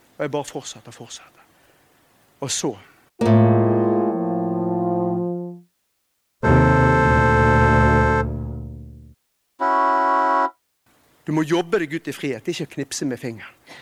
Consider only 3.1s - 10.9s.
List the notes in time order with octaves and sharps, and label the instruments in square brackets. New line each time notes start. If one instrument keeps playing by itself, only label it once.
[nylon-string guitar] A2 A#3 [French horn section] G#3 F4
[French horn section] F3
[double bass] D#2 C3 [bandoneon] A4 C5
[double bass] D2 A#2
[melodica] C#4 E4 F#4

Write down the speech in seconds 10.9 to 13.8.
Du må jobbe deg ut i frihet, ikke knipse med fingeren.